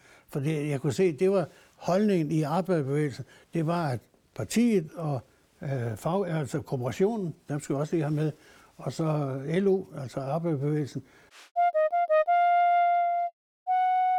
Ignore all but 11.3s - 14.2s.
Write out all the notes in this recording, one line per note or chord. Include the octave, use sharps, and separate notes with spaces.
F5
D#5
F5
D#5
F5
F#5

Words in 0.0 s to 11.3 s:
For det, jeg kunne se, det var holdningen i arbejderbevægelsen. Det var, at partiet og øh, fag, altså kooperationen, dem skal også lige have med, og så LO, altså arbejderbevægelsen,